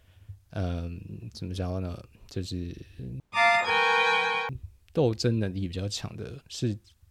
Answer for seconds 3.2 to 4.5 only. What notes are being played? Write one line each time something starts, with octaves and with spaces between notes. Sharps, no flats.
F5 A5 A#5 D6 D#6
A#4 B4 G5 G#5 C#6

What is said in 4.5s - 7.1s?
斗争能力比较强的，是